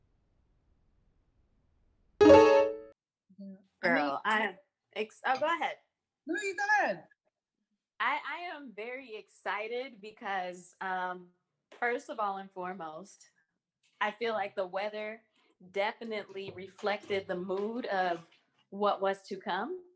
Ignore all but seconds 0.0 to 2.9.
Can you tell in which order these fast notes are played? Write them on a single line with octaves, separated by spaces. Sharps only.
G#4 D#4 C#5 A4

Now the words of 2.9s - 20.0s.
Yeah. Girl, I am. Ex- oh, go ahead. No, you go ahead. I, I am very excited because, um, first of all and foremost, I feel like the weather definitely reflected the mood of what was to come.